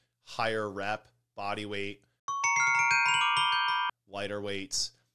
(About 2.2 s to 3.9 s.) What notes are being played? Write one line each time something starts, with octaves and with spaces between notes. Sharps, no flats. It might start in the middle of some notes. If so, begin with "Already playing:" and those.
C#6
A#5 C#7
F6 C7
C#7
A#5 D7
G6 D#7
B5 F7
F#7
D6
B5 G7
G6
B5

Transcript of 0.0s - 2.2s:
higher rep, body weight,